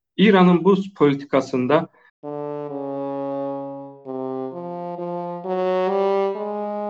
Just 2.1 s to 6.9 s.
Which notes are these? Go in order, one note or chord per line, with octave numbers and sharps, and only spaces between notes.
D3
C#3
C3
F3
F3
F#3
G3
G#3